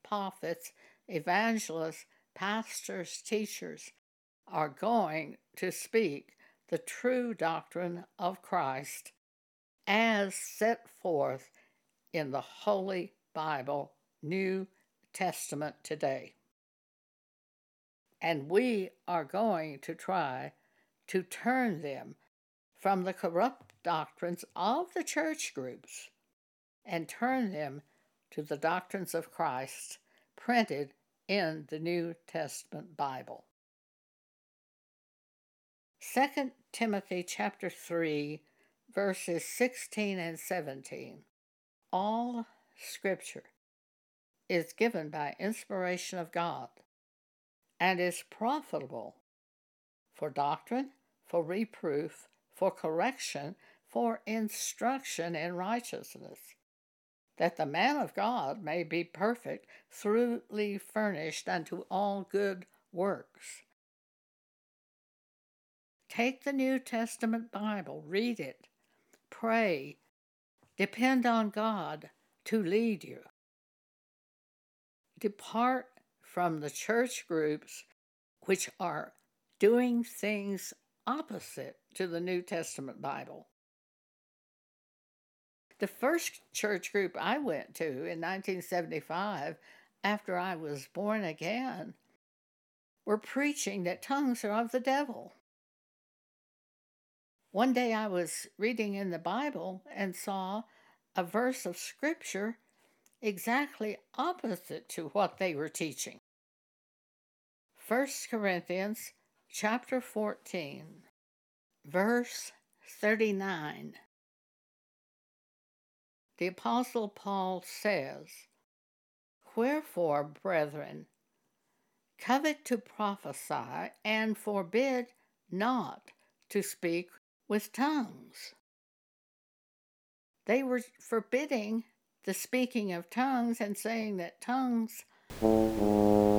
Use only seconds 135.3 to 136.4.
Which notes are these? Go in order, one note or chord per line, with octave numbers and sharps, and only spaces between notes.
A2
G#2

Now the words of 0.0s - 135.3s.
prophets, evangelists, pastors, teachers, are going to speak the true doctrine of Christ as set forth in the Holy Bible, New Testament today. And we are going to try to turn them from the corrupt doctrines of the church groups and turn them to the doctrines of Christ printed in the New Testament Bible. 2 Timothy chapter 3 verses 16 and 17. All Scripture is given by inspiration of God and is profitable for doctrine, for reproof, for correction, for instruction in righteousness, that the man of God may be perfect, thoroughly furnished unto all good works. Take the New Testament Bible, read it, Pray. Depend on God to lead you. Depart from the church groups which are doing things opposite to the New Testament Bible. The first church group I went to in 1975, after I was born again, were preaching that tongues are of the devil. One day I was reading in the Bible and saw a verse of Scripture exactly opposite to what they were teaching. 1 Corinthians chapter 14, verse 39. The Apostle Paul says, Wherefore, brethren, covet to prophesy, and forbid not to speak with tongues. They were forbidding the speaking of tongues and saying that tongues